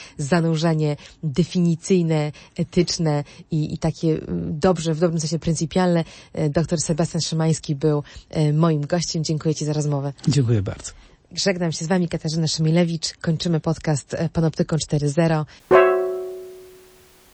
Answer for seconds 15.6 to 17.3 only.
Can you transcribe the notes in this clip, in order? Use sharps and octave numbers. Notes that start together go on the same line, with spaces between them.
F#4 C5 C#5 E5